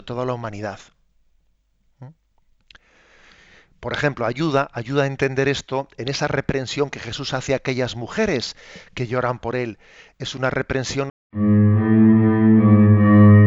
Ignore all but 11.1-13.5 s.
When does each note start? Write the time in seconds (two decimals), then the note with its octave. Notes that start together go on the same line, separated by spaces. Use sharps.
11.34 G#2
11.75 A2
12.15 A2
12.56 G#2
12.97 G#2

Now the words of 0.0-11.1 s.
toda la humanidad. ¿Mm? Por ejemplo, ayuda, ayuda a entender esto en esa reprensión que Jesús hace a aquellas mujeres que lloran por él. Es una reprensión